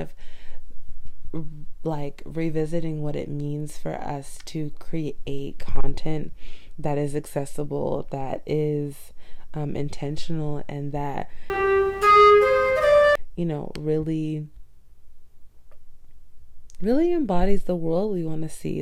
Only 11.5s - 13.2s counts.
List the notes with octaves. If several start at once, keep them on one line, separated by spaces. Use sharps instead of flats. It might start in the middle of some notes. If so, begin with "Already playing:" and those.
Already playing: G4
G#4
C5
D#5
D5